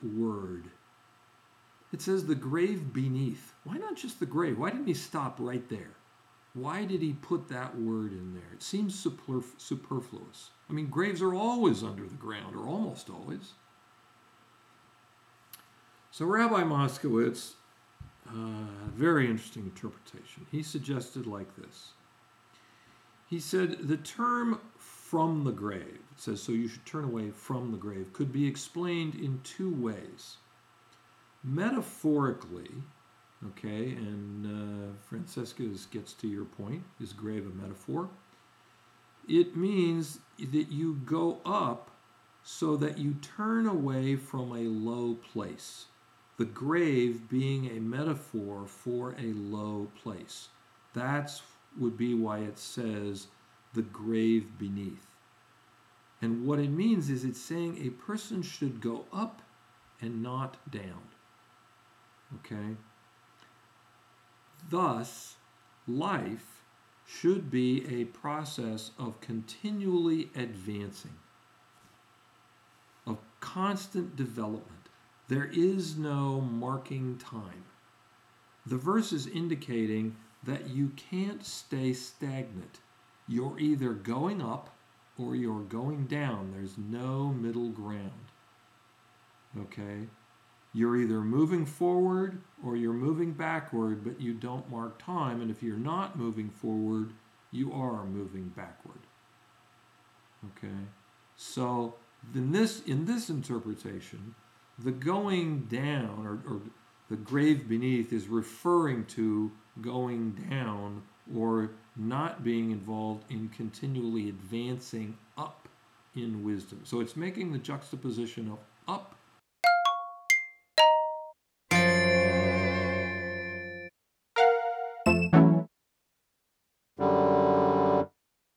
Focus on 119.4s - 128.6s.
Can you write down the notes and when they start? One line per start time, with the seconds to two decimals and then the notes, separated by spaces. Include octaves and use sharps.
119.64 F5 F6
119.85 C#6
120.30 C7
120.78 D#5 A#5
121.71 F#2 F3 C5 A6 D7
124.36 A#4 F5 F#5
125.06 F2 F3 A3 E7
125.33 E3 F#3 A3 C#4 E4
126.99 F#2 D3 G3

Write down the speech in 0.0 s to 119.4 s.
word? It says the grave beneath. Why not just the grave? Why didn't he stop right there? Why did he put that word in there? It seems superfluous. I mean, graves are always under the ground, or almost always. So, Rabbi Moskowitz, uh, very interesting interpretation. He suggested like this. He said the term from the grave. It says, so you should turn away from the grave, could be explained in two ways. Metaphorically, okay, and uh, Francesca gets to your point, is grave a metaphor? It means that you go up so that you turn away from a low place. The grave being a metaphor for a low place. That's would be why it says the grave beneath. And what it means is it's saying a person should go up and not down. Okay? Thus, life should be a process of continually advancing, of constant development. There is no marking time. The verse is indicating that you can't stay stagnant. You're either going up or you're going down. There's no middle ground. Okay? You're either moving forward or you're moving backward, but you don't mark time. And if you're not moving forward, you are moving backward. Okay? So in this in this interpretation, the going down or, or the grave beneath is referring to going down or not being involved in continually advancing up in wisdom. So it's making the juxtaposition of up